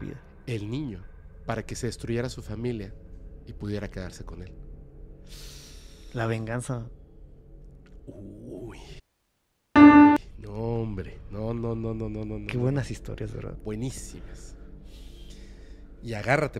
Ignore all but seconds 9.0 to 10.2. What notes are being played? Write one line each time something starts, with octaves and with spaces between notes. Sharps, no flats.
D4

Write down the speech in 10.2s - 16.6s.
no, hombre. No, no, no, no, no, no. Qué buenas historias, ¿verdad? Buenísimas. Y agárrate,